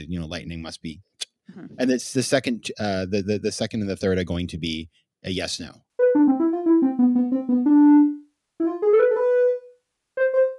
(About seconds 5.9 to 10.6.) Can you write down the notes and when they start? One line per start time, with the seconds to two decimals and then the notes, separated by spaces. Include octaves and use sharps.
5.99 B4
6.15 D4
6.27 C4
6.40 E4
6.53 F4
6.66 E4
6.82 C4
6.99 B3
7.15 B3
7.32 C4
7.49 B3
7.66 D4
8.60 E4
8.67 F4
8.82 G#4
8.93 A4
8.99 B4
9.11 A4
9.16 B4
10.17 C5
10.34 C5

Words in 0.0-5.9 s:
you know, lightning must be. Mm-hmm. And it's the second, uh, the, the the second and the third are going to be a yes no.